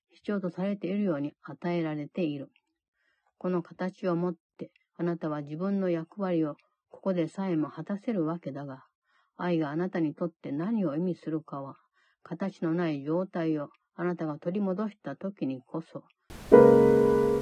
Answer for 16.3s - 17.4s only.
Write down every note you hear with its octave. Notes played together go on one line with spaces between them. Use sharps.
C#3 G#3 A#3 B4